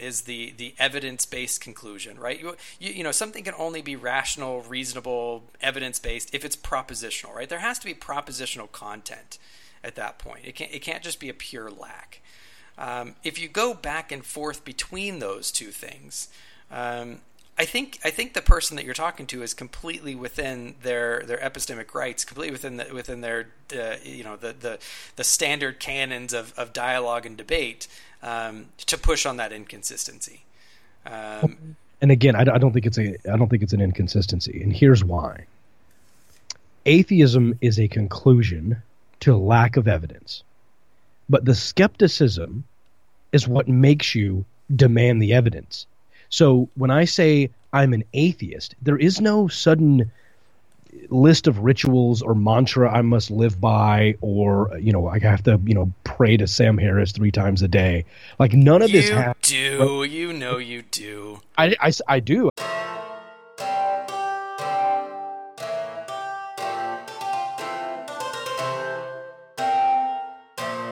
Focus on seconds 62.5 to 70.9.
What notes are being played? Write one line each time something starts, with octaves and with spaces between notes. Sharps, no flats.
A2 F3 A3 A#4
A2 G3 C4
G4
D3 G3 C4
A2 E3 A#3
G4
A#2 F3 A3 G4
A4
G4
F4
E3 A3 C4 F4
D4
C5
A#4
C5
C3 E3 A3
A#2 A3 C4 A#4
A#2 F3 A3 C5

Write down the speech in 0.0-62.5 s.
is the the evidence based conclusion, right? You, you you know something can only be rational, reasonable, evidence based if it's propositional, right? There has to be propositional content at that point. It can't it can't just be a pure lack. Um, if you go back and forth between those two things, um, I think I think the person that you're talking to is completely within their their epistemic rights, completely within the, within their uh, you know the, the the standard canons of, of dialogue and debate um, to push on that inconsistency. Um, and again, I, I don't think it's a I don't think it's an inconsistency, and here's why. Atheism is a conclusion to lack of evidence, but the skepticism is what makes you demand the evidence. So when I say I'm an atheist, there is no sudden list of rituals or mantra I must live by, or you know, I have to you know pray to Sam Harris three times a day. Like none of this you do, you know, you do. I, I, I do.